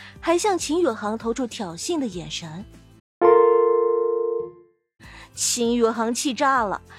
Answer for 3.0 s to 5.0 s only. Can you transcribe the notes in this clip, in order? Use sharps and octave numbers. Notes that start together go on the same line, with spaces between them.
F4 A4 A#4 C6